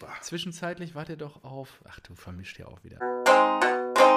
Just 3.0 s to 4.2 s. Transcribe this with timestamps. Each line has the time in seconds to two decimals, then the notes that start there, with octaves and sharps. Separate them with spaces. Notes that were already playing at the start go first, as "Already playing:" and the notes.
Already playing: B2
3.26 G#3 C4 D#4
3.62 B2
3.96 G#3 C4 D#4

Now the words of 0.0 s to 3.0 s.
zwischenzeitlich wart ihr doch auf, ach du vermischt ja auch wieder.